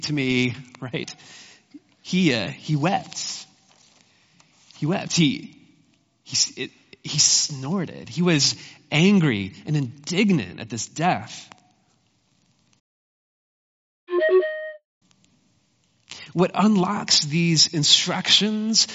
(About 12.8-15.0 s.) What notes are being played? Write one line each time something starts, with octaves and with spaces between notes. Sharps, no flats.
F4
D#5
F#4
D#5